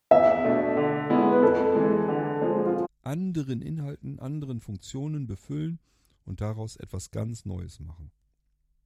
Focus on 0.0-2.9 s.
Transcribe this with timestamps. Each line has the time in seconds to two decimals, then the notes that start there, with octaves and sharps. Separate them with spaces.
0.11 E2 E5
0.44 B2 A3 D4 A4
0.77 D3
1.10 G#3 B3 E4
1.31 B4
1.42 F2 A4
1.75 E3 G#3
2.08 D3
2.41 F3 G#3 C4
2.66 F4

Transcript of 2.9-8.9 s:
anderen Inhalten, anderen Funktionen befüllen und daraus etwas ganz Neues machen.